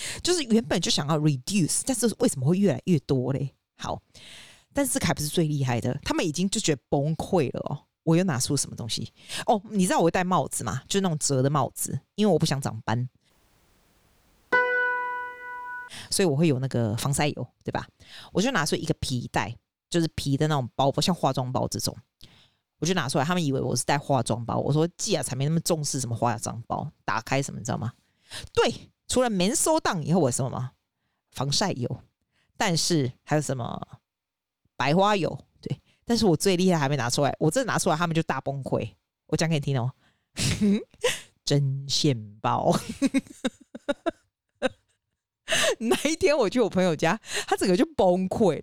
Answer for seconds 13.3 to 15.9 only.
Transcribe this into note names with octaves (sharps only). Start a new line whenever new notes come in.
B4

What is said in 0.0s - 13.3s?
就是原本就想要 reduce，但是为什么会越来越多嘞？好，但是这个还不是最厉害的，他们已经就觉得崩溃了哦。我又拿出什么东西？哦，你知道我会戴帽子吗？就是那种折的帽子，因为我不想长斑，